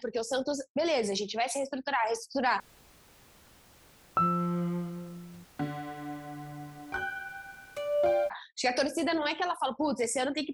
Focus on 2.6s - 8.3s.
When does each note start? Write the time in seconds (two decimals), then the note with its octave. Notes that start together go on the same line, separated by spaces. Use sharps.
4.17 F3 E6
5.59 D3
6.92 G5 F#6 G6
7.76 D5
8.03 F4 G5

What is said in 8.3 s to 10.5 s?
Acho que a torcida não é que ela fala, putz, esse ano tem que ir